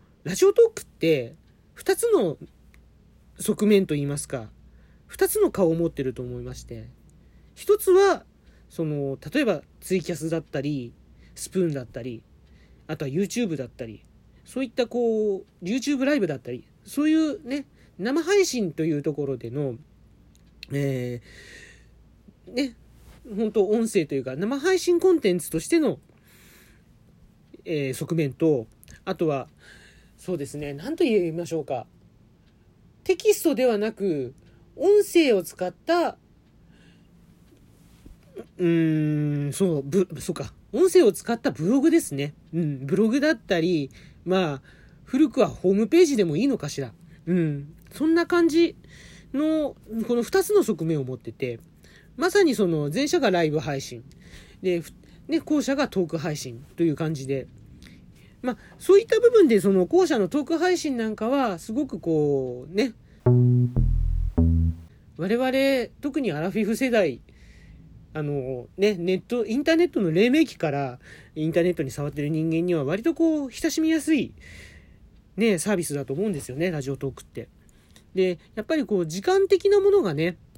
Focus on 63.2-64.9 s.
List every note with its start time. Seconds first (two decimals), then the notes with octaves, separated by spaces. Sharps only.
63.26 B2
63.77 E1
64.38 E2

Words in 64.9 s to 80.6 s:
我々、特にアラフィフ世代、あの、ね、ネット、インターネットの黎明期からインターネットに触ってる人間には割とこう、親しみやすい、ね、サービスだと思うんですよね、ラジオトークって。で、やっぱりこう、時間的なものがね、